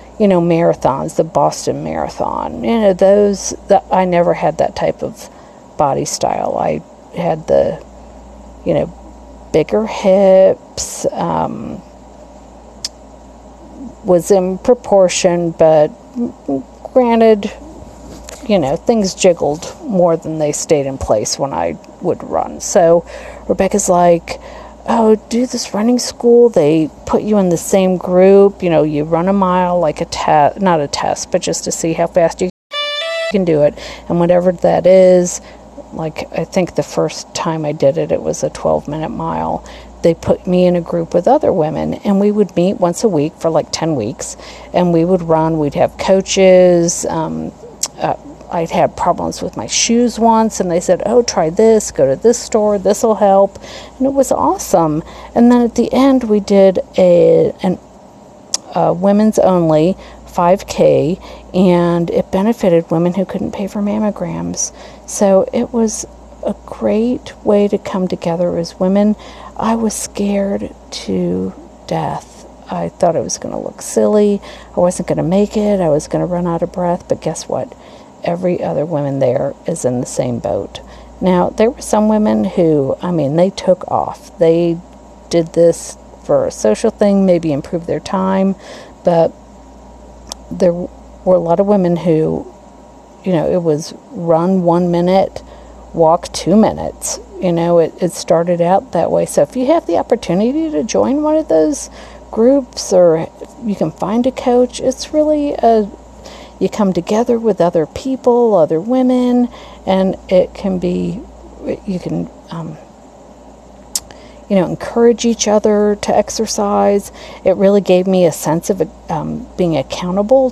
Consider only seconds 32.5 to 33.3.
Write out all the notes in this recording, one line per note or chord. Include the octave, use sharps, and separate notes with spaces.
D5
E5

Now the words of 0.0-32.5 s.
you know, marathons, the Boston Marathon. You know, those I never had that type of body style. I had the, you know, bigger hips. Um, was in proportion, but granted, you know, things jiggled more than they stayed in place when I would run. So Rebecca's like, oh, do this running school. They put you in the same group. You know, you run a mile like a test, not a test, but just to see how fast you